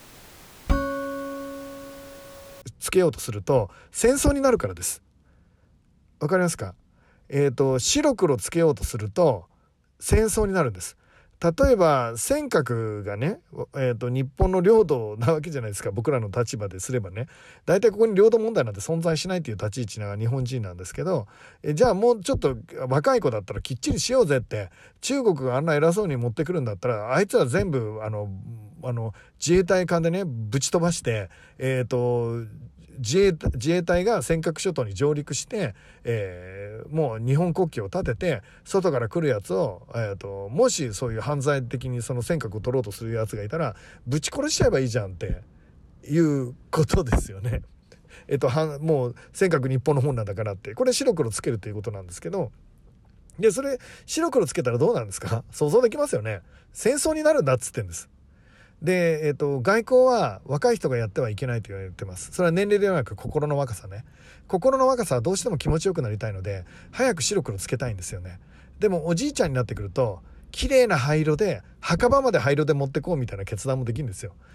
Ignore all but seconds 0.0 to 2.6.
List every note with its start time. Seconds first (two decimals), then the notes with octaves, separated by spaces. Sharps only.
0.70 C#4 C#5 C#6 F#6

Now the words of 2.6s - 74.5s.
つけようとすると戦争になるからです。わかりますか？えっ、ー、と、白黒つけようとすると戦争になるんです。例えば、尖閣がね、えっ、ー、と、日本の領土なわけじゃないですか。僕らの立場ですればね。大体ここに領土問題なんて存在しないっていう立ち位置な日本人なんですけど、えじゃあもうちょっと若い子だったらきっちりしようぜって、中国があんな偉そうに持ってくるんだったら、あいつは全部、あの、あの、自衛隊艦でね、ぶち飛ばして、えっ、ー、と、自衛自衛隊が尖閣諸島に上陸して、えー、もう日本国旗を立てて、外から来るやつを、えっ、ー、と、もしそういう犯罪的にその尖閣を取ろうとするやつがいたら、ぶち殺しちゃえばいいじゃんっていうことですよね。えっ、と、はもう尖閣日本の本なんだからって、これ白黒つけるということなんですけど、で、それ、白黒つけたらどうなんですか？想像できますよね。戦争になるんだっつってんです。で、えっ、と、外交は若い人がやってはいけないと言われてます。それは年齢ではなく心の若さね。心の若さはどうしても気持ちよくなりたいので、早く白黒つけたいんですよね。でもおじいちゃんになってくると、綺麗な灰色で、墓場まで灰色で持ってこうみたいな決断もできるんですよ。